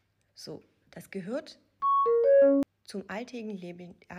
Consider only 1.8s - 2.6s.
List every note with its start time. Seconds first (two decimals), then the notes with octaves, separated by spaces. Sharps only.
1.82 C#6
2.06 A#4
2.24 C#5
2.42 C#4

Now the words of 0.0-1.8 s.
So, das gehört